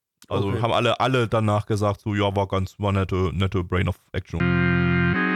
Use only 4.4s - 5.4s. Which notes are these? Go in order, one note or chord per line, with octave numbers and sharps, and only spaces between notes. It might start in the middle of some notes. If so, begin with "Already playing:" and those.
Already playing: F2 C3 F3
F#3 C4 D#4 G#4